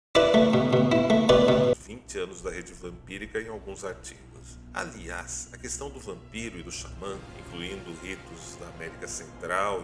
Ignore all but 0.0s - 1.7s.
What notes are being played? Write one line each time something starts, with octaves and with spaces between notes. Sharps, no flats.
E4 B4 D5
A3
B2
B2
E4
A3
B2 B4 D5
B2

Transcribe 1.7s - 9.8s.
20 anos da rede vampírica em alguns artigos. Aliás, a questão do vampiro e do xamã, incluindo ritos da América Central